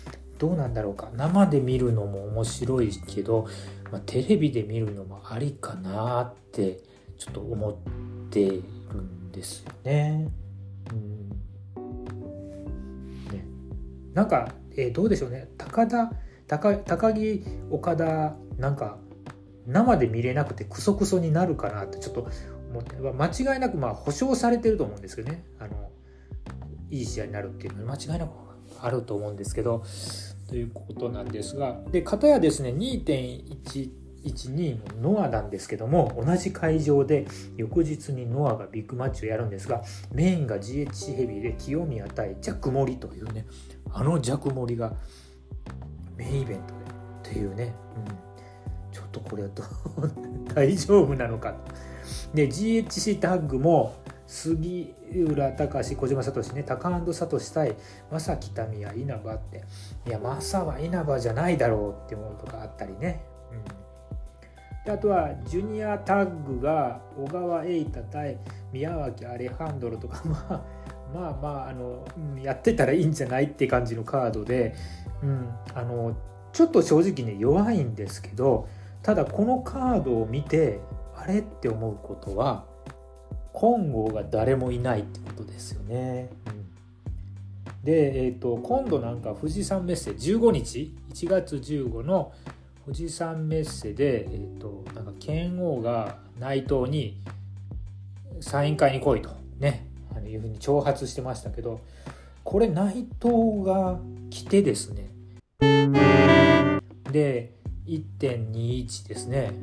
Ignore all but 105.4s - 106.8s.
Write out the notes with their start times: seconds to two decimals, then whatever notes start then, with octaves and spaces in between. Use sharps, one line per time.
105.62 C#3 A4
105.94 F#2 C3 D4 G4 G#4
106.27 E4